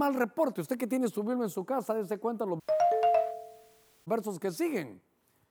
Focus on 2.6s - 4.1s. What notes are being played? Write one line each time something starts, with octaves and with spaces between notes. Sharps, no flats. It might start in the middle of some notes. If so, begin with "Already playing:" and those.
D#5
F5
A4
F5
E5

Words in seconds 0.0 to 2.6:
mal reporte. Usted que tiene su Biblia en su casa, dése cuenta los